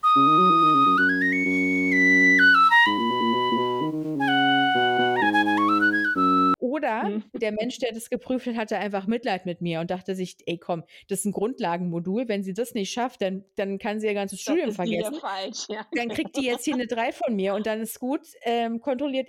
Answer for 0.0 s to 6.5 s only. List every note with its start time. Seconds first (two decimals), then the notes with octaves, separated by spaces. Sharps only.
0.03 D#6
0.15 C#3
0.27 D#3
0.38 F#3
0.50 E3
0.62 D#3
0.75 C#3
0.86 F#2
0.98 F#2 F#6
1.09 G#6
1.22 A#6
1.32 C#7
1.45 F#2
1.92 B6
2.39 F#6
2.55 E6
2.70 A#5
2.86 G#2 B5
2.98 A#2
3.10 B2
3.21 A#2
3.34 B2
3.51 A#2
3.57 B2
3.81 D#3
3.92 D#3
4.04 D#3
4.16 C#3 G#5
4.28 F#5
4.75 B2
4.98 B2
5.16 A#5
5.22 G#2 G#5
5.33 G#5
5.46 G#5
5.58 C#6
5.69 E6
5.81 F#6
5.92 G#6
6.05 F#6
6.16 F#2 E6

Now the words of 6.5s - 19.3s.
Oder mhm. der Mensch, der das geprüft hat, hatte einfach Mitleid mit mir und dachte sich, ey komm, das ist ein Grundlagenmodul, wenn sie das nicht schafft, dann, dann kann sie ihr ganzes das Studium vergessen. Falsch, ja. Dann kriegt die jetzt hier eine 3 von mir und dann ist gut, ähm, kontrolliert